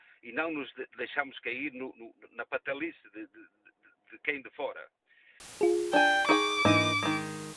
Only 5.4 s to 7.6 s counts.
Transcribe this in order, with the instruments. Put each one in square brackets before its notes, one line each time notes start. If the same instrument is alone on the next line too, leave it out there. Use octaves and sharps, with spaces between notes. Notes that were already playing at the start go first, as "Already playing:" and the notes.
[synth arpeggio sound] F4 G#4
[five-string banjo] D4 G#5 [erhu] G5
[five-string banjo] D#4 G#4 G5 [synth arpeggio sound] C#6 [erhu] D6
[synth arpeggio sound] G#2 D4 D#7 [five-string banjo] E3 A#3 D#4
[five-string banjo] D#3 G#3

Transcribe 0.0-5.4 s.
e não nos deixamos cair no, no, na patalice de, de, de, quem de fora.